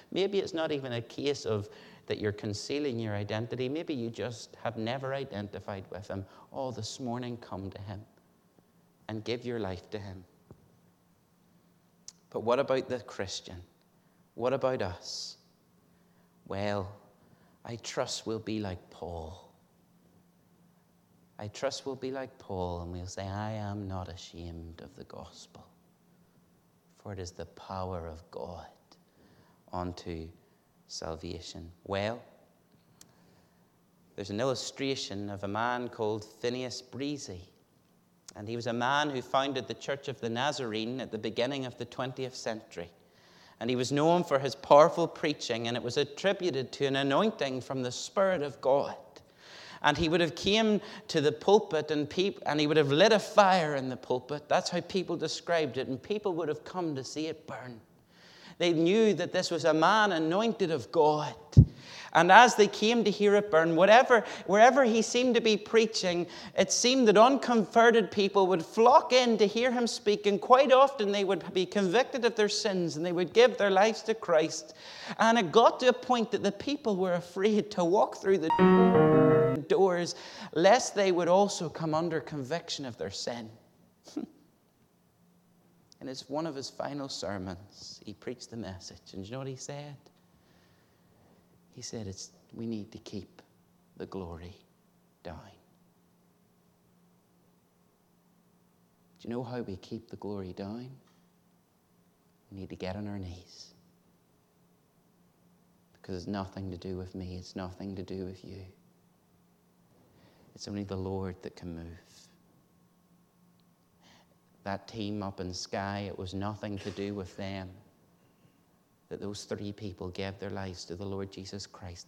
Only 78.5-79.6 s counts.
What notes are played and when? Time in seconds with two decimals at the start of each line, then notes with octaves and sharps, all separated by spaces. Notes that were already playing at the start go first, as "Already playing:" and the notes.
Already playing: A#5
78.59 F#3
78.77 A#3
78.95 D#3
79.12 C3
79.30 C3